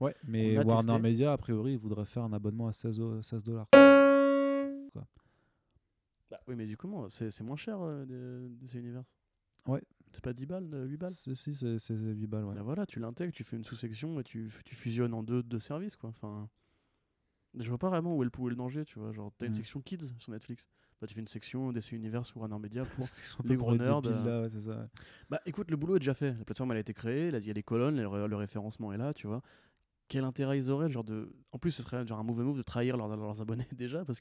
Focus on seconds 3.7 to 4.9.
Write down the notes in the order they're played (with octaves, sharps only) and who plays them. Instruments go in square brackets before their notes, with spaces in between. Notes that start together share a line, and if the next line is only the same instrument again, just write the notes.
[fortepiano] C#4